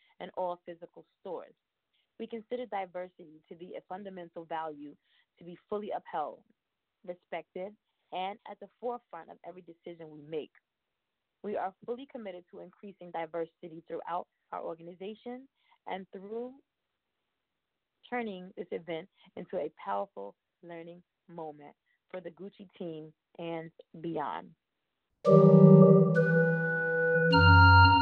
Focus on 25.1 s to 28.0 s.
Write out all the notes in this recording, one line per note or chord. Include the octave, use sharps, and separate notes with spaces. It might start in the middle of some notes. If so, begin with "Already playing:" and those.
D#3 E3 F#3 G3 G4
E3 B4
F#2 A#5 F6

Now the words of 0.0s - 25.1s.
and all physical stores. We consider diversity to be a fundamental value to be fully upheld, respected, and at the forefront of every decision we make. We are fully committed to increasing diversity throughout our organization and through turning this event into a powerful learning moment for the Gucci team and beyond.